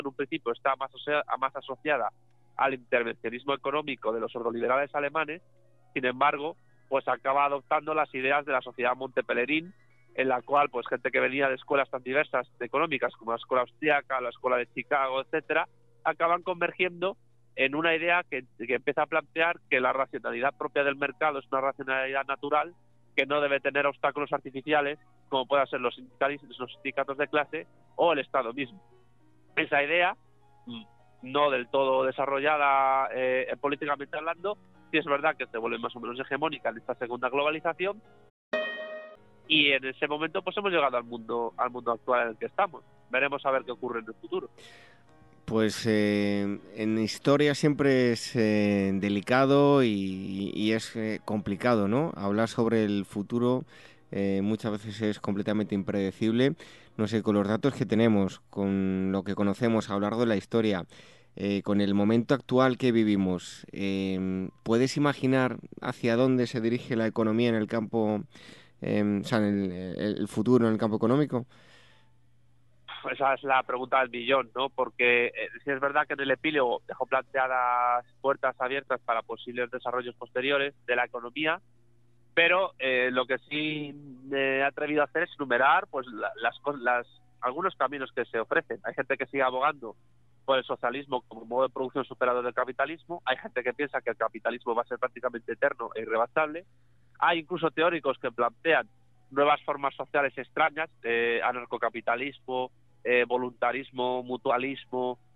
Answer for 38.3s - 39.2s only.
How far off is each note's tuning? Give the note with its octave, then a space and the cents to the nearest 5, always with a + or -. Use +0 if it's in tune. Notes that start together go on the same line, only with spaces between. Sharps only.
D#5 +5